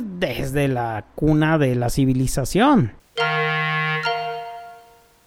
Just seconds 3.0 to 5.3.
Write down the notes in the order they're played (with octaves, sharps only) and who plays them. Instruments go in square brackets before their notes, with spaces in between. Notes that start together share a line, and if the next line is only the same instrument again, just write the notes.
[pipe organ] D#3 [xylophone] A#4 F5 A#5 F6
[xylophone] A#4 F5 A#5 F6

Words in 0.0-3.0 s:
desde la cuna de la civilización.